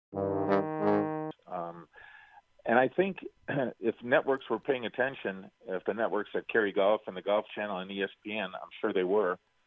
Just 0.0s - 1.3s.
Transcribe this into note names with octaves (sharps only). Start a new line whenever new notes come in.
G2 D#3
G2 G3
G#2 G#3